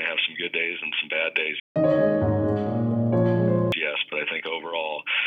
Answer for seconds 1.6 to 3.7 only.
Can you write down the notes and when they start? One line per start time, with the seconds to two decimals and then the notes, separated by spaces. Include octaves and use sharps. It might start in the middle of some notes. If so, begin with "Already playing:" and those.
1.76 D#3 D#5
1.84 C#5
1.92 D#5
1.98 G#3
2.21 G#2
2.43 G#3
2.67 A#2
2.90 A#2
3.12 F3 C#5
3.36 G#3
3.48 C5